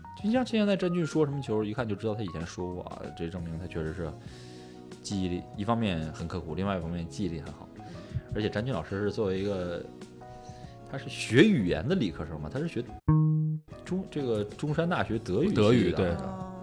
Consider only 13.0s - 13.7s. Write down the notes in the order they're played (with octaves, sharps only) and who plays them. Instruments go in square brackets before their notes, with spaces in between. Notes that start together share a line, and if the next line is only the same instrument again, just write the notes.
[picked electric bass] D#3